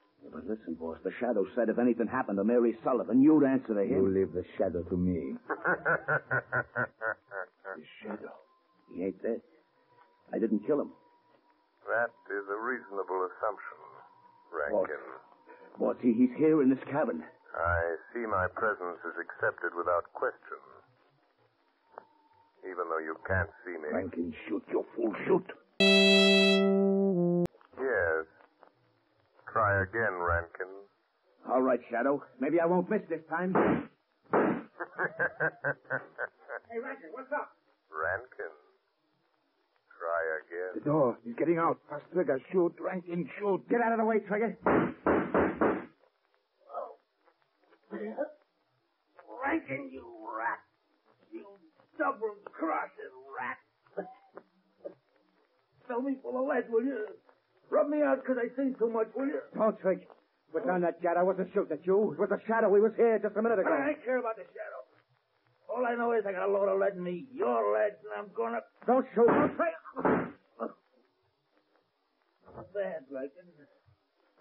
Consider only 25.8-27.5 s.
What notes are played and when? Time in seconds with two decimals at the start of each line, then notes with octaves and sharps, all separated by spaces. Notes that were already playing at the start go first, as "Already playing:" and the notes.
Already playing: G3 E5
27.13 F3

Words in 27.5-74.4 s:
Yes. Try again, Rankin. All right, Shadow. Maybe I won't miss this time. Hey, Rankin, what's up? Rankin. Try again. The door. He's getting out. Fast Trigger, shoot. Rankin, shoot. Get out of the way, Trigger. Rankin, you rat. You double-crossing rat. Fill me full of lead, will you? Rub me out 'cause I think too much, will you? Don't, Trig. Put down that jet. I wasn't shooting at you. It was the Shadow. He was here just a minute ago. I don't care about the shadow. All I know is I got a load of lead in me. Your lead, and I'm gonna... Don't shoot. Don't try. Bad, Rankin.